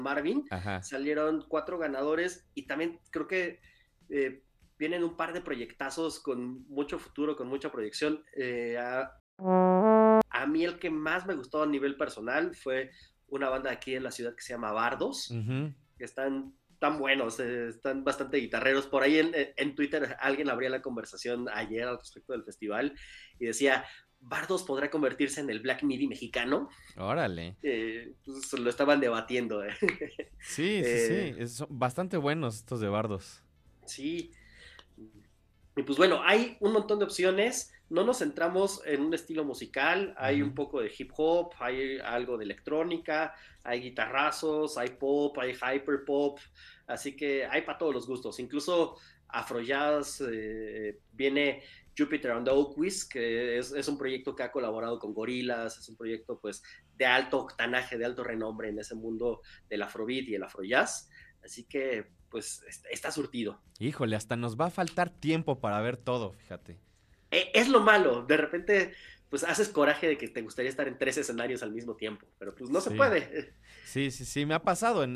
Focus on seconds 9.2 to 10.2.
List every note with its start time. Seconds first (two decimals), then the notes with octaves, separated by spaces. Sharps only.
9.42 F#3
9.82 A3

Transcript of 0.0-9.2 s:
Marvin. Ajá. Salieron cuatro ganadores y también creo que eh, vienen un par de proyectazos con mucho futuro, con mucha proyección. Eh, a,